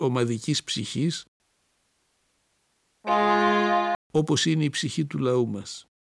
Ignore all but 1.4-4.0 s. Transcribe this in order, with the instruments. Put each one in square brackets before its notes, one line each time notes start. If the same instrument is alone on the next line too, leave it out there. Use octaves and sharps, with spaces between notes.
[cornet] G#3 [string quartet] F4